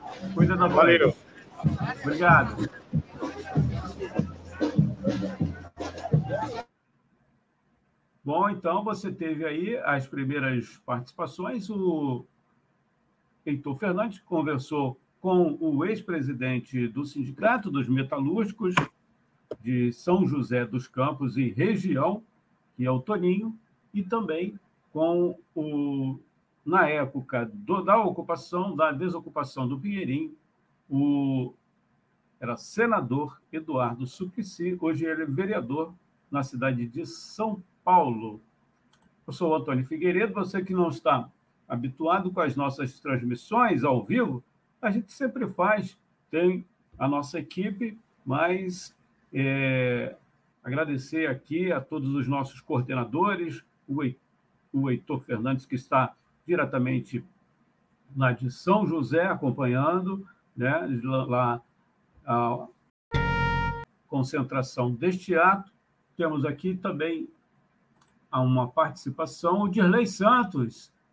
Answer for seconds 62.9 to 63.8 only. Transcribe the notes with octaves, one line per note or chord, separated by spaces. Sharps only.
F1 C#3 A#4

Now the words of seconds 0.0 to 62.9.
Coisa da Valeu. Obrigado. Bom, então você teve aí as primeiras participações. O Heitor Fernandes conversou com o ex-presidente do Sindicato dos Metalúrgicos de São José dos Campos e região, que é o Toninho, e também com o, na época do- da ocupação, da desocupação do Pinheirinho, o era senador Eduardo Suplicy, hoje ele é vereador na cidade de São Paulo. Eu sou o Antônio Figueiredo, você que não está habituado com as nossas transmissões ao vivo, a gente sempre faz, tem a nossa equipe, mas é, agradecer aqui a todos os nossos coordenadores, o Hei- o Heitor Fernandes, que está diretamente lá de São José acompanhando, né, lá a